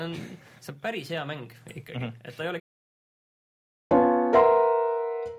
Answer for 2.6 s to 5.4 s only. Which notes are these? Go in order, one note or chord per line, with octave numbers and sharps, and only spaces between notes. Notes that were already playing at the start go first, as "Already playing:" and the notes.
B3 C#4 F4 C#5 A5
A#4 B4 E5 F#5 A#5 C6